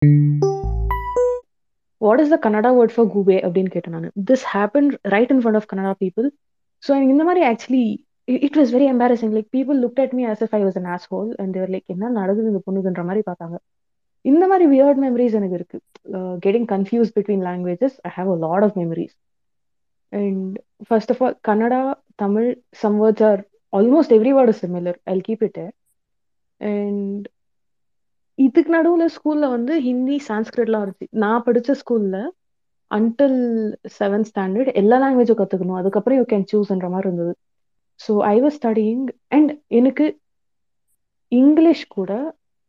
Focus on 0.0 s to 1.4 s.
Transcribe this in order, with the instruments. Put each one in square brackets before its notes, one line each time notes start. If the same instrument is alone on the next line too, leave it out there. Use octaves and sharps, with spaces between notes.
[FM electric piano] D3
G4
A1
B5
B4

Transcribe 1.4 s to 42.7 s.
what is the Kannada word for coupe அப்படின்னு கேட்டேன் நான். This happen right in front of Kannada people so எனக்கு இந்த மாதிரி actually it was very embarrassing like people look at me as if I was an asshole and there like என்ன நடக்குது இந்த பொண்ணுக்குன்ற மாதிரி பார்த்தாங்க. இந்த மாதிரி வியர்ட் மெமரிஸ் எனக்கு இருக்கு. Getting confuse between languages I have a lot of memories and first of all Kannada Tamil some words are almost every word is similar I keep it and இதுக்கு நடுவில் ஸ்கூல்ல வந்து ஹிந்தி சான்ஸ்கிரிட்லாம் இருந்துச்சு நான் படிச்ச ஸ்கூல்ல அன்டில் செவன்த் ஸ்டாண்டர்ட் எல்லா லாங்குவேஜும் கற்றுக்கணும் அதுக்கப்புறம் யூ கேன் சூஸ்ன்ற மாதிரி இருந்தது. So I was studying and எனக்கு இங்கிலீஷ் கூட